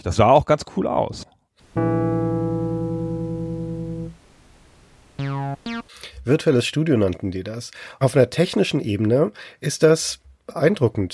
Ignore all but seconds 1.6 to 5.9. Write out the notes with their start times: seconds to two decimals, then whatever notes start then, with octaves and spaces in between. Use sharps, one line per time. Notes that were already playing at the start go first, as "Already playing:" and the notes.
1.76 A#1 E3
5.19 C#3
5.66 A#3